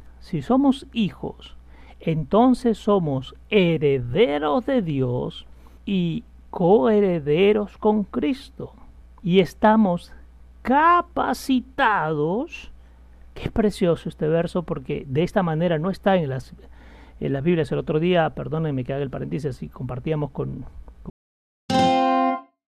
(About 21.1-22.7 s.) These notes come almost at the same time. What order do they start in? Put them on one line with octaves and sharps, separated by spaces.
C4 C5 F4